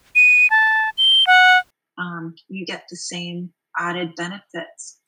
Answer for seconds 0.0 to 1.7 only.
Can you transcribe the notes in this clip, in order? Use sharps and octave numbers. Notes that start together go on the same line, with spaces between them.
D#7
A5
G7
F#5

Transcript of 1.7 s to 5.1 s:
um, you get the same added benefits.